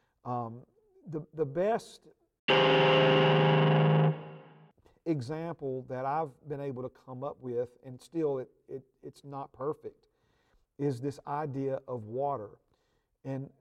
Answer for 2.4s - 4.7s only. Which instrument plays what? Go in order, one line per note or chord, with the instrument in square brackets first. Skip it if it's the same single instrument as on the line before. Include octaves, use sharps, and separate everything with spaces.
[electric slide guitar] D#3 G4 G#4 C5